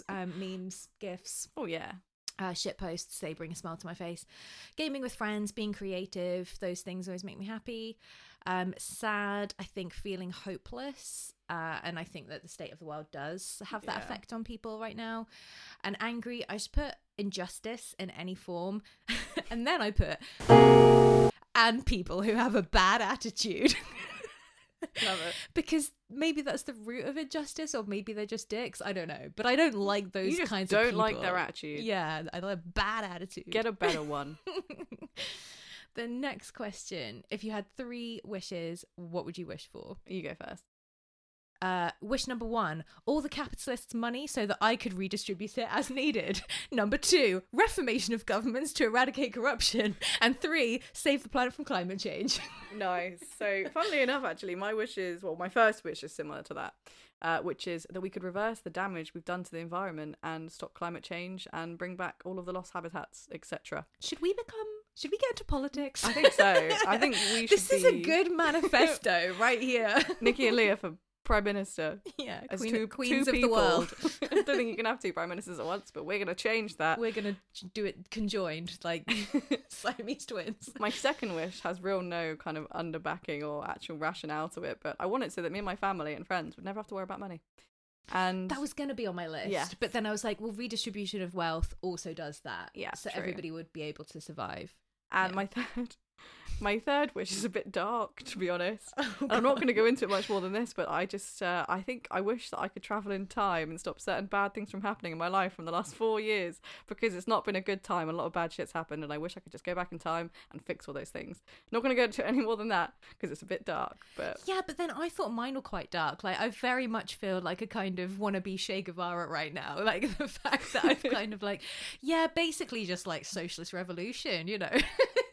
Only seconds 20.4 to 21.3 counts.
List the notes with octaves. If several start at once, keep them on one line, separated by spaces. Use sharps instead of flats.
C3 A#3 F#4 G#4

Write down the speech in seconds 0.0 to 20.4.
Um, memes, gifs. oh yeah uh, shit posts they bring a smile to my face gaming with friends being creative those things always make me happy um sad i think feeling hopeless uh, and I think that the state of the world does have that Yeah. effect on people right now. And angry, I just put injustice in any form, and then I put